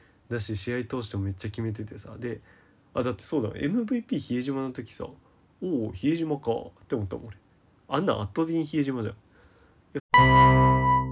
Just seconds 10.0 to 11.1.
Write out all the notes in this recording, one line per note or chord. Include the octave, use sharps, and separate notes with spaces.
C2 C3 B5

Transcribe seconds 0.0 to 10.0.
だし試合通してもめっちゃ決めててさ。で あだってそうだ MVP 比江島の時さ おお比江島かって思ったもん俺。あんな圧倒的に比江島じゃん。